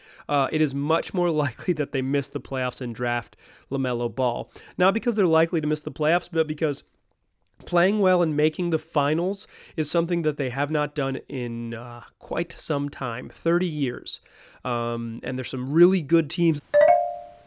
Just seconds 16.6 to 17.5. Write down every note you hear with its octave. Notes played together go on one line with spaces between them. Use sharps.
D5
D#5
F5